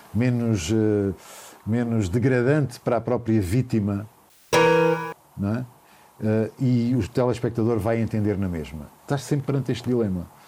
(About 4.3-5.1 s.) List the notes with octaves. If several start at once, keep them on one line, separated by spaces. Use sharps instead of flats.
E3 A#4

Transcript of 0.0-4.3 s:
menos, uh, menos degradante para a própria vítima,